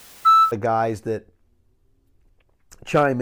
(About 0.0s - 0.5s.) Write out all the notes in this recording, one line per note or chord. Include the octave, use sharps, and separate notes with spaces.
E6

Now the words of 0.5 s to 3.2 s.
of guys that chime